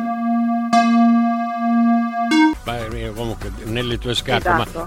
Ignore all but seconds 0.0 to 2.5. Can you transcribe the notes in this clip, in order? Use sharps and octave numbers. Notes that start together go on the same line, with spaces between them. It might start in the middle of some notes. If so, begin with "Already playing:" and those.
Already playing: A#3
A#3
D#4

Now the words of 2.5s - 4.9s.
eh, comunque nelle tue scarpe, esatto. ma,